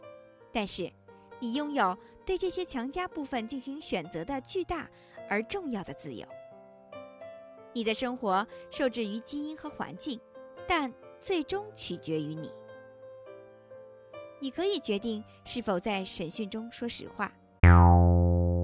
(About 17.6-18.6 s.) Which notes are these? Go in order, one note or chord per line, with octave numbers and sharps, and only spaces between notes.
F2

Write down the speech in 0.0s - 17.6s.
但是，你拥有对这些强加部分进行选择的巨大而重要的自由。你的生活受制于基因和环境，但最终取决于你。你可以决定是否在审讯中说实话，